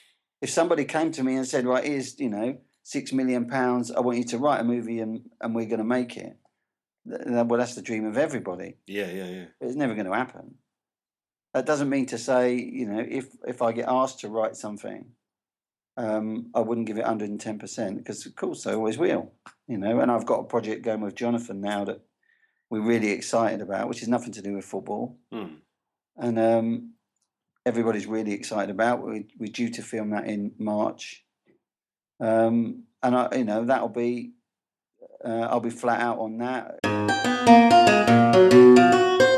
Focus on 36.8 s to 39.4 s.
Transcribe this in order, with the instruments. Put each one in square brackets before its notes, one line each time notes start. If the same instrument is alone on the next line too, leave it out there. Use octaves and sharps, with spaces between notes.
[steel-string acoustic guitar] G#2
G5
B3
A#3
F4
G#3
A#2
F#3
B2
F3
F#4
C5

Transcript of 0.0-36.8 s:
If somebody came to me and said, "Right, here's you know six million pounds, I want you to write a movie and and we're going to make it," th- th- well, that's the dream of everybody. Yeah, yeah, yeah. But it's never going to happen. That doesn't mean to say, you know, if if I get asked to write something, um, I wouldn't give it 110% because, of course, I always will, you know. And I've got a project going with Jonathan now that we're really excited about, which has nothing to do with football. Hmm. And um, everybody's really excited about. We, we're due to film that in March. Um, and, I, you know, that'll be, uh, I'll be flat out on that.